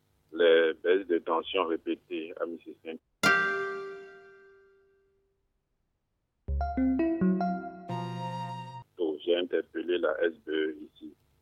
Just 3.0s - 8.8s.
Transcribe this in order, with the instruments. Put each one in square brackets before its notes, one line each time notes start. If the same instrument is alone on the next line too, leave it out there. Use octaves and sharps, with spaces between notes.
[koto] G4 F5
[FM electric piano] C#2
F5
C4
E4
F#3
F5
[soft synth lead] B2 [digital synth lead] F3 [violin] A#5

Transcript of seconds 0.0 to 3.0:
Les baisses de tension répétées à M.